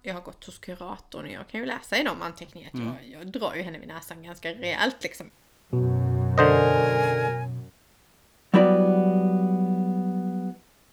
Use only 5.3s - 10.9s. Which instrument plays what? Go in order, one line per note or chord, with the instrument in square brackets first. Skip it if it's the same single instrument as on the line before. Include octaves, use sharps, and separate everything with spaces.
[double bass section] F#2 [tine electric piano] B2
[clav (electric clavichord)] D3 C5 D#5 [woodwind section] A#4 G#5
[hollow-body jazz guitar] F#3 G3 B3 E4 F#4 D5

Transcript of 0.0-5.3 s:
Jag har gått hos kuratorn och jag kan ju läsa i de anteckningarna att jag, jag drar ju henne vid näsan ganska rejält. Liksom.